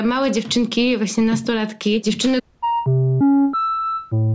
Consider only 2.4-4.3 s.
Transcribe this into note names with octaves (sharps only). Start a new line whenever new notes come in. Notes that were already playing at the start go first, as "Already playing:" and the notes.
A#5
C3
C#4
E6
A2